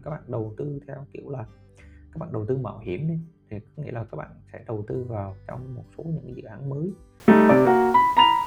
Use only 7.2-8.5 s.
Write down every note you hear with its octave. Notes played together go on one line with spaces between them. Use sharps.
G3 A3 D#4
C3 D5
A#3 F#4
B5
A#5 B5 F7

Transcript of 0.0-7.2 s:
các bạn đầu tư theo kiểu là các bạn đầu tư mạo hiểm đi thì có nghĩa là các bạn sẽ đầu tư vào trong một số những cái dự án mới.